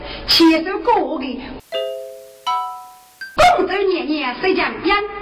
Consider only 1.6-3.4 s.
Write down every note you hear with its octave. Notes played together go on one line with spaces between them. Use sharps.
G#4 C5 E5
F#5 B5 E6
G6